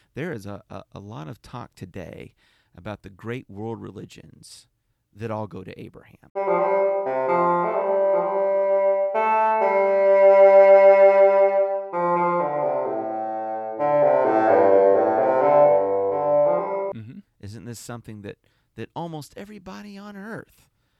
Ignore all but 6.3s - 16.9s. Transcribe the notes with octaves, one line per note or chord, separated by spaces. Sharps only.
G3
F3
G3
C3
F3
A3
G3
F3
G3
A3
G3
F3
F3
D3
C3
A2
D3
C3
A2
G2
G2
A2
C3
D3
G2
D3
F3
G3